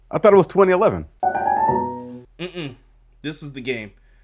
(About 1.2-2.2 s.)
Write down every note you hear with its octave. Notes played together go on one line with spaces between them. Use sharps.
F#5
G5
G#5
A5
B2 A#5